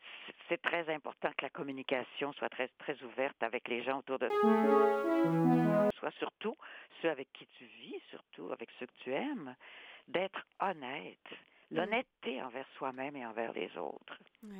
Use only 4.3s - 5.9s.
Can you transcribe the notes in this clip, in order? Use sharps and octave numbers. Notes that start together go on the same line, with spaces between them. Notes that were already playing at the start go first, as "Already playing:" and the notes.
Already playing: G#4
A3
C#4
C#4
E4
E3
B3
G#3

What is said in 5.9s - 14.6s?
soi, surtout ceux avec qui tu vis, surtout avec ceux que tu aimes, d'être honnête. L'honnêteté envers soi-même et envers les autres.